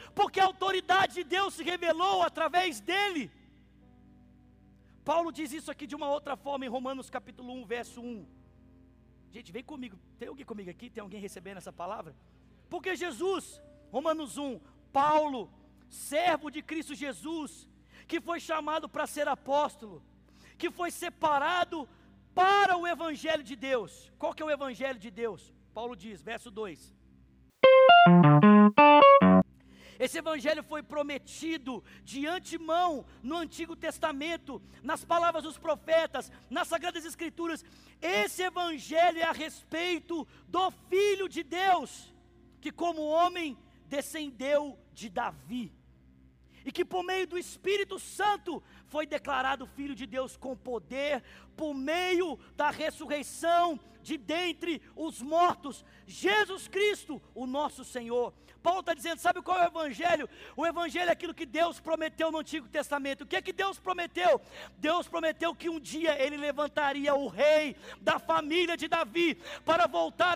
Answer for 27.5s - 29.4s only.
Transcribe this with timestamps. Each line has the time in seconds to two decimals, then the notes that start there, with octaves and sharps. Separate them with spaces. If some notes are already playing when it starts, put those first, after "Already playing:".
27.64 C5
27.89 F5
28.06 F3
28.24 D3
28.43 G#3
28.78 D4
29.02 C#5
29.22 F#2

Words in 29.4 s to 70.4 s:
esse evangelho foi prometido de antemão no Antigo Testamento, nas palavras dos profetas, nas Sagradas Escrituras. Esse evangelho é a respeito do Filho de Deus, que como homem descendeu de Davi e que por meio do Espírito Santo foi declarado Filho de Deus com poder, por meio da ressurreição de dentre os mortos, Jesus Cristo, o nosso Senhor. Paulo está dizendo: sabe qual é o Evangelho? O Evangelho é aquilo que Deus prometeu no Antigo Testamento. O que é que Deus prometeu? Deus prometeu que um dia ele levantaria o rei da família de Davi para voltar